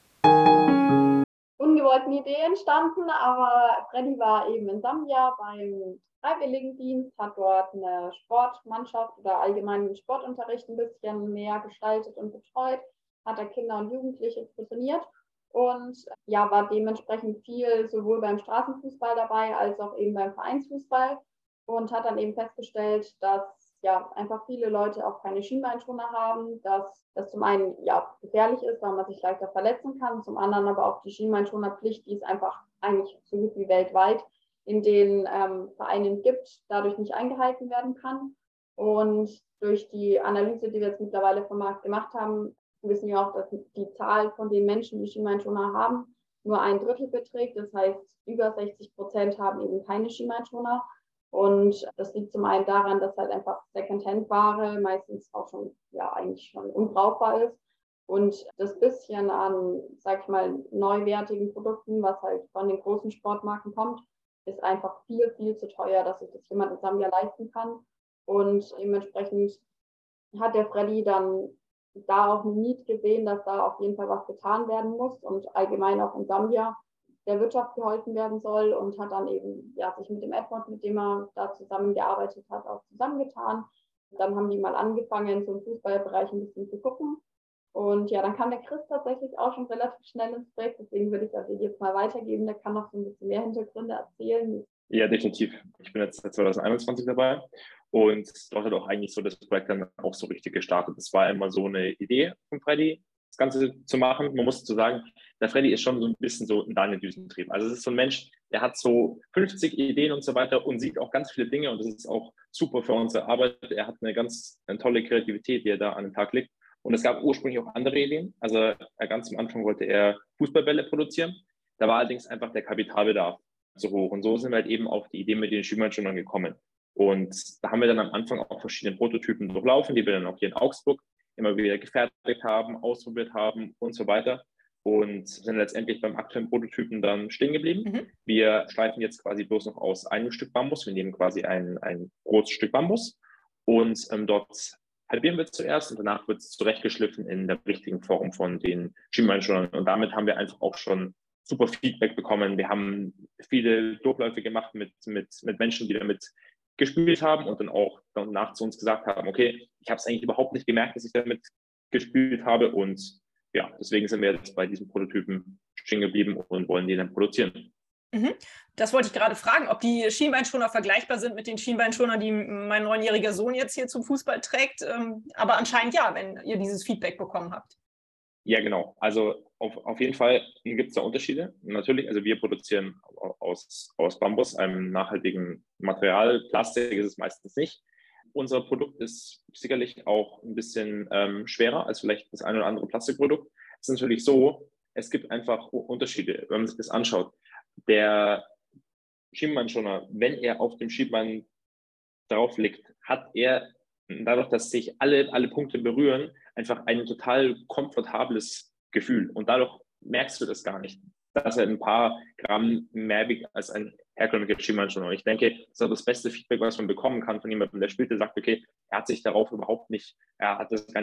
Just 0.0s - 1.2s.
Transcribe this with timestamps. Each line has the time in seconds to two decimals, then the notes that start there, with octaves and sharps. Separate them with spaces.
0.24 D#3 G#5
0.45 D#3 G#5
0.68 C#4
0.89 C#3